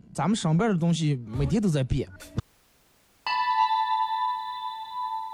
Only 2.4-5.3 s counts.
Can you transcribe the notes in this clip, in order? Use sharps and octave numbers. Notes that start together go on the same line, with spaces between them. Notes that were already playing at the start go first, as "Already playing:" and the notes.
A5 B5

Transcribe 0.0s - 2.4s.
咱们身边的东西每天都在变，